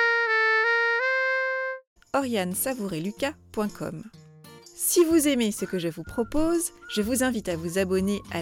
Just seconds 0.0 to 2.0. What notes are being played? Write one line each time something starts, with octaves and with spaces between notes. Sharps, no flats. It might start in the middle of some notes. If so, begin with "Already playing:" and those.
Already playing: A#4
A4
A#4
C5